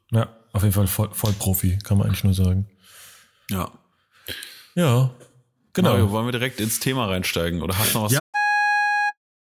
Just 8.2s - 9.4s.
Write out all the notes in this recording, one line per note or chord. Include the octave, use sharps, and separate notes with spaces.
G#5